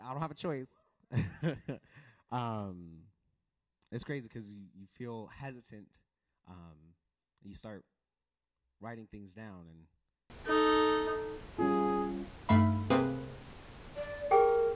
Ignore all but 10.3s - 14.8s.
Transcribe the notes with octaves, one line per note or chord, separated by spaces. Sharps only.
D#4 A4
G3 C#4 F4 G#4
G2 A3 D#4 E5 F5 B5
C3 A#3 C4 G#4 B4 C5
D5
G4 G#4 A#4 G5